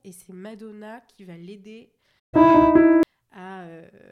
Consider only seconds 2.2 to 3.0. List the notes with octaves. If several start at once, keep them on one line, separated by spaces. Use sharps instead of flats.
D#4 E4
D#4
E4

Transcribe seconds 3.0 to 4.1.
à, euh,